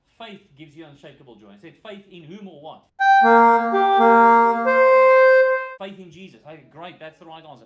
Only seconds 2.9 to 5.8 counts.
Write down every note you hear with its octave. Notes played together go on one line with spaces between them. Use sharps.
G5
A#3
G4
A#3
C5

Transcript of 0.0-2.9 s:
faith gives you unshakable joy. I said, faith in whom or what?